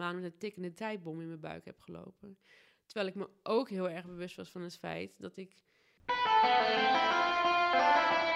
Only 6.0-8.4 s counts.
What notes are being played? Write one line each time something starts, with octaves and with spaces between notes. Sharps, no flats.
B4
A4
B3
A3
C4
E4
F4
F4
C4
D4
E4
E4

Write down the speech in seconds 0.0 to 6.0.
maanden met een tikkende tijdbom in mijn buik heb gelopen. Terwijl ik me ook heel erg bewust was van het feit dat ik